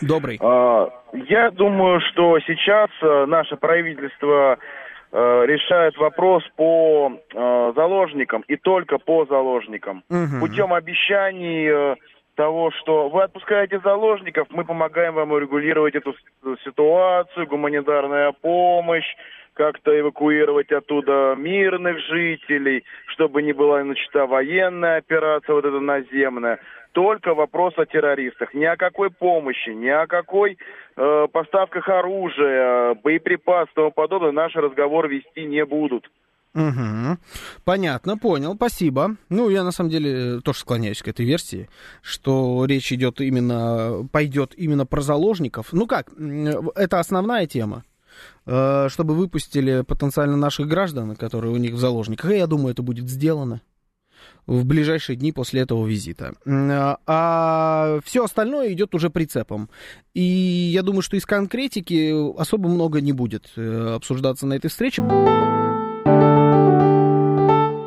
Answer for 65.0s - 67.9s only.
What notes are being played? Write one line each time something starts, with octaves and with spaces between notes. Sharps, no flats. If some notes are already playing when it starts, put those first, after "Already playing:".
Already playing: A2 E3 B3
G4
A4
A4
D3 A3 D4 G4
A4
A4
G4
F#4
G4
G4
A4